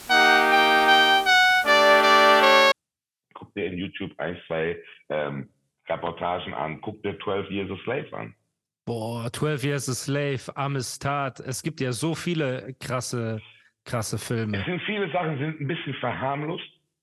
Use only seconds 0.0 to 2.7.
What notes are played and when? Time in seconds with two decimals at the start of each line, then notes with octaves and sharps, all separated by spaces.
0.10 A#3 D#4 G4 F#5
0.49 G5
0.87 G5
1.26 F#5
1.64 A3 D4 G4 D5
2.03 D5
2.41 C#5